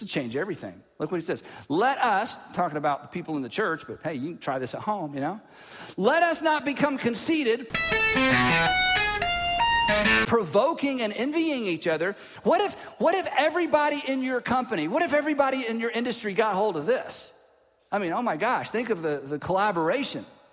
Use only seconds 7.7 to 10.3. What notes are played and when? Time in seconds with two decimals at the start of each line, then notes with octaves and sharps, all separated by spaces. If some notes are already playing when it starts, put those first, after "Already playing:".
7.75 E5
7.92 A4
8.17 C4
8.31 B2
8.49 E3
8.66 F#5
8.96 G#4
9.22 F5
9.60 A#5
9.89 G#3
10.05 A2